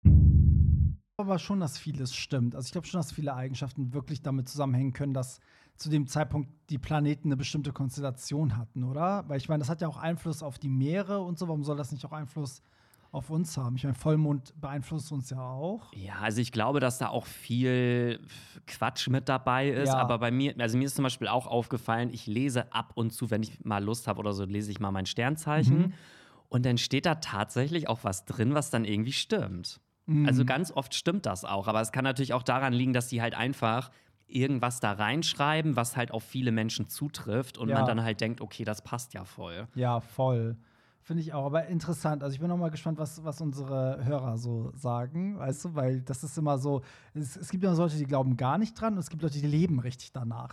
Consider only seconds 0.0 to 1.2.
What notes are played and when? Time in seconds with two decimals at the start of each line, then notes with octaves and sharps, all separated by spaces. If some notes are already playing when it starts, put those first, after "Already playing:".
0.05 E1 D2 G2